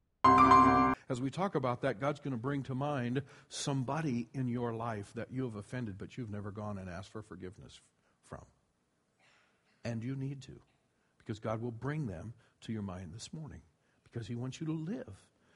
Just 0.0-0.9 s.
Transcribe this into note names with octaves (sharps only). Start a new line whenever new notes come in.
C2 C6
D6
C2
C6
C2